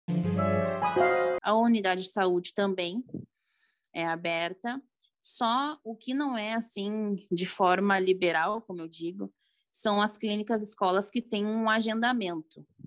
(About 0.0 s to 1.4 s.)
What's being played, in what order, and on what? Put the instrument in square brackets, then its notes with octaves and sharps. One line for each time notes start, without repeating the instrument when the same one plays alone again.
[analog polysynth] D3 E3 F3
G2 F3 G#4
[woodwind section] C#5 D5 E5
[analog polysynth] G4 C5
[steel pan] G#5 B5 D#6 [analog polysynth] F#6 B6
[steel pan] F#4 F5 [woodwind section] C5 D#5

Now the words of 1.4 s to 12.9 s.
A unidade de saúde também é aberta, só o que não é assim de forma liberal, como eu digo, são as clínicas escolas que têm um agendamento